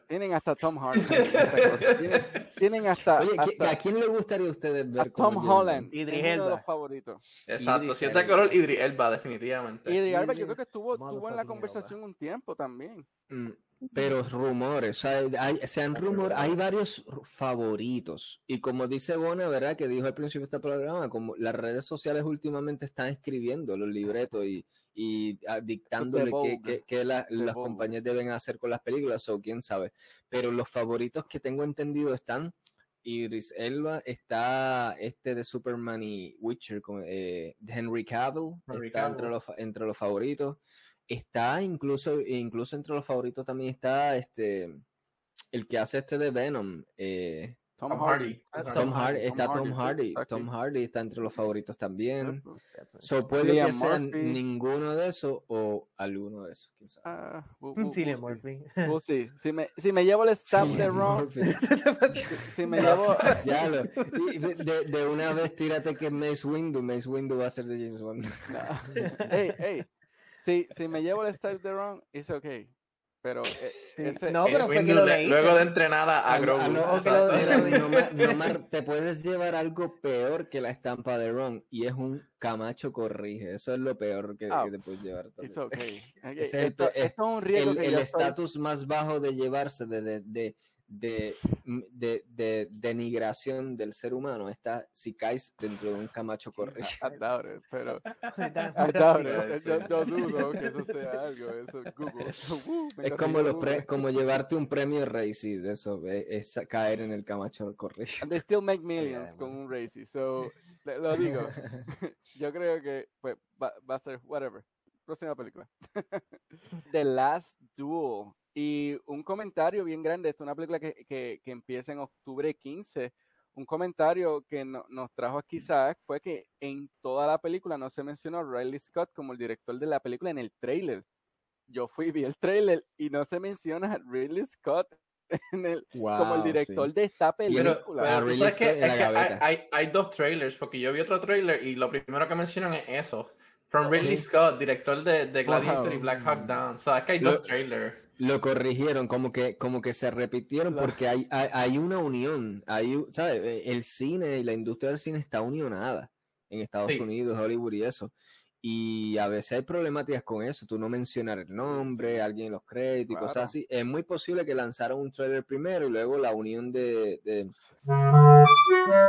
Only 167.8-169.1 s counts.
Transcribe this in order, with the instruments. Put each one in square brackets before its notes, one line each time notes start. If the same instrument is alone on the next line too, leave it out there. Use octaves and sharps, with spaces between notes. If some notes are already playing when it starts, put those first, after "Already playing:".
[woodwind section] C#3
D3
D6
F#4
G3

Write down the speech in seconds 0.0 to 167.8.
tienen hasta Tom Hardy. tienen, tienen hasta, Oye, ¿qui- hasta ¿a quién le gustaría a ustedes ver Tom Holland. Idris es uno de Elba. los favoritos. Exacto, Idris si es de Elba. color, Idris Elba, definitivamente. Idris yo creo que estuvo, estuvo en la conversación un tiempo también. Mm, Pero rumores, o sea, hay, se han rumor, hay varios favoritos. Y como dice Bona, ¿verdad? Que dijo al principio de este programa, como las redes sociales últimamente están escribiendo los libretos y, y ah, dictándole qué, Vogue. qué- qué la- De las compañías deben hacer con las películas, o quién sabe. Pero los favoritos que tengo entendido están Idris Elba, está este de Superman y Witcher, con, eh, Henry Cavill, Henry está entre los, entre los favoritos. Está incluso, incluso entre los favoritos también está este el que hace este de Venom, eh, Tom, Tom Hardy. Hardy. Tom Hardy, está Tom Hardy, sí. Tom Hardy está entre los favoritos también. So puede Cillian que sean Murphy. ninguno de esos o alguno de esos, quién sabe. Ah, Cillian. Murphy. See. Si me, si me llevo el stamp de Ron, si me llevo, Ya lo, y de, de- de una vez tírate que Mace Windu, Mace Windu va a ser de James Bond. No. Hey, hey. Si, si me llevo el style de Ron, it's okay. Pero eh, ese, no, pero fue que lo luego de entrenada a Grogu. no, te puedes llevar algo peor que la estampa de Ron y es un Camacho corrige. Eso es lo peor que, oh, te puedes llevar. Es okay. es el estatus más bajo de llevarse de, de de, de, de, denigración del ser humano está si caes dentro de un camacho corrido. pero yo, dudo que eso sea algo, eso Google. Uh, es como, los como llevarte un premio Racy, eso es, caer en el camacho corrido. they still make millions con un Racy, so lo digo. yo creo que pues, va, va a ser whatever. Próxima película. The Last Duel y un comentario bien grande, esta es una película que, que, que empieza en octubre 15. Un comentario que nos trajo aquí Zach fue que en toda la película no se mencionó a Riley Scott como el director de la película en el trailer. Yo fui, vi el trailer y no se menciona a Riley Scott en el, como el director de esta película. hay, hay, dos trailers, porque yo vi otro trailer y lo primero que mencionan es eso. From Ridley Scott, director de, de Gladiator y Black Hawk Down. O sea, es que hay dos trailers. Lo corrigieron, como que, como que se repitieron porque hay, hay, una unión. Hay, ¿sabes? E, el cine y la industria del cine está unionada en Estados Unidos, Hollywood y eso. Y a veces hay problemáticas con eso. Tú no mencionar el nombre, alguien en los créditos y cosas así. Es muy posible que lanzaron un trailer primero y luego la unión de, de